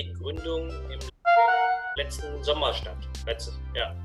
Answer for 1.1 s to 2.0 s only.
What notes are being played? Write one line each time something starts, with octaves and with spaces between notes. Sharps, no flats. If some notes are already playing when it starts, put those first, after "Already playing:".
F5
A#4
F#5